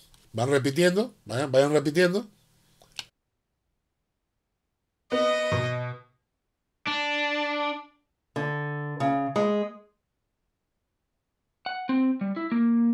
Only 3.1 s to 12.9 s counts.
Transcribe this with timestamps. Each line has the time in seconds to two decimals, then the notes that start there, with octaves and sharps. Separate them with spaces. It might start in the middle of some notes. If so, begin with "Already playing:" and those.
5.12 B3 D#5
5.52 B2
6.88 D4
8.36 D3
9.00 C#3
9.36 G#3
11.66 F#5
11.89 C4
12.21 G3
12.36 E4
12.52 A#3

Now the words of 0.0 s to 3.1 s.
¿Van repitiendo? Vayan, vayan repitiendo.